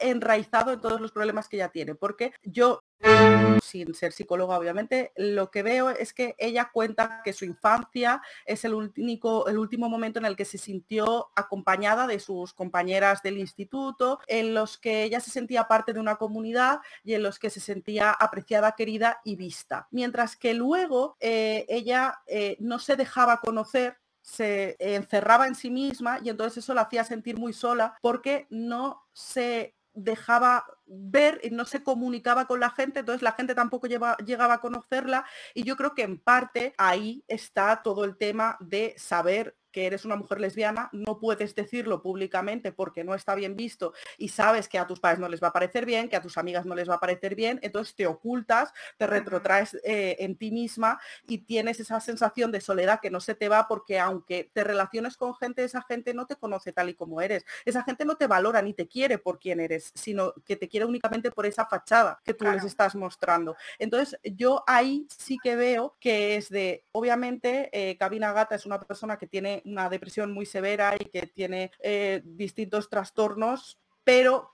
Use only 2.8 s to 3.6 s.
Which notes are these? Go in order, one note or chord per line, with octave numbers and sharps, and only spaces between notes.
A2 G#3 A3 A4